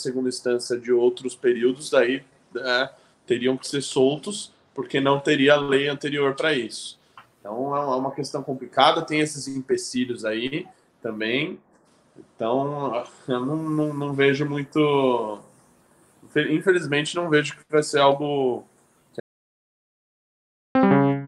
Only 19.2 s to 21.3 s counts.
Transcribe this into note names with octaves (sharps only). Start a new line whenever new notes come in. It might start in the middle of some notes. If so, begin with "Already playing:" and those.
C4
G3
C#3